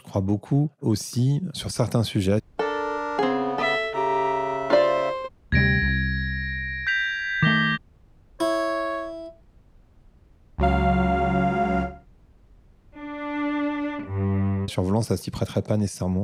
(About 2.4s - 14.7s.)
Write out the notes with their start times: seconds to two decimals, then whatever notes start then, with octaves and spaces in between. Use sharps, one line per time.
2.59 D4 A4 A#4
3.19 C#3 B3 C4 G#4
3.58 A4 E5
3.94 C#3 G4 E5 A#5
4.70 F4 C5 D5
5.52 D2 C3 G3 G#6 A#6 D7
5.81 C2
6.87 G6 B6 F7
7.42 D#3 A3 D6 A#6 G7
8.40 E4 C#5
10.58 C#2 F#3 F5
12.98 D4
14.06 G2